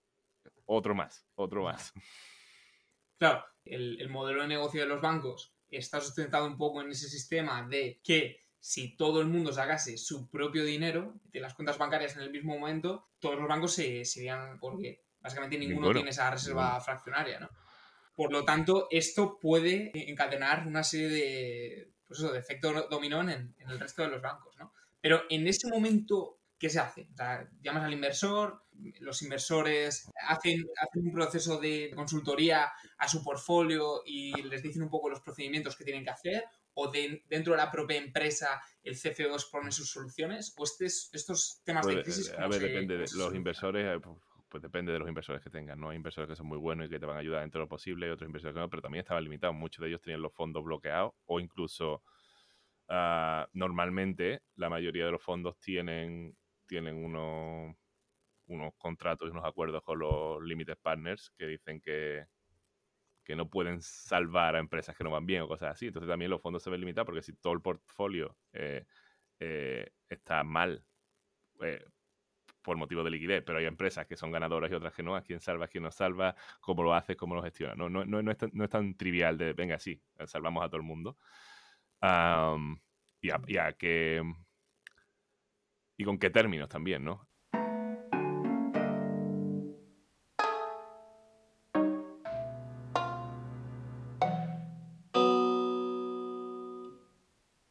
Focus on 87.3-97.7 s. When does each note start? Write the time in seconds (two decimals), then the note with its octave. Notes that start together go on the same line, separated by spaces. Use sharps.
87.54 A3 B3 A#5
88.13 D3 F#3 C4 F#4 G#5
88.44 A3 A#3 C#4
88.74 G2 D3 A#3 A#4 D#5 E5
90.39 A3 G#4
91.75 G3 D#4 C#5
92.25 C#2 B2 E5
92.95 F4
94.22 E3 F#3 F#5
95.15 F#3 B3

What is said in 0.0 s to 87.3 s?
otro más, otro más. Claro, el, el modelo de negocio de los bancos está sustentado un poco en ese sistema de que si todo el mundo sacase su propio dinero de las cuentas bancarias en el mismo momento, todos los bancos se, se irían porque básicamente ninguno tiene esa reserva fraccionaria, ¿no? Por lo tanto, esto puede encadenar una serie de, pues eso, de efecto dominó en, en el resto de los bancos, ¿no? Pero en ese momento, ¿qué se hace? O sea, llamas al inversor, los inversores hacen, hacen un proceso de consultoría a su portfolio y les dicen un poco los procedimientos que tienen que hacer, o de, dentro de la propia empresa el CFO pone sus soluciones, o estos, estos temas de Pues, crisis... eh, a ¿cómo ver, se- depende de se los inversores, eh, pues, pues depende de los inversores que tengan, ¿no? Hay inversores que son muy buenos y que te van a ayudar dentro de lo posible, y otros inversores que no, pero también estaban limitados. Muchos de ellos tenían los fondos bloqueados o incluso ah, normalmente la mayoría de los fondos tienen, tienen unos, unos contratos y unos acuerdos con los limited partners que dicen que, que no pueden salvar a empresas que no van bien o cosas así. Entonces también los fondos se ven limitados porque si todo el portfolio eh, eh, está mal eh, por motivo de liquidez, pero hay empresas que son ganadoras y otras que no, a quién salva, a quién no salva, cómo lo haces, cómo lo gestionas. No, no, no, no es, no es tan trivial de, venga, sí, salvamos a todo el mundo. Y, y con qué términos también, ¿no?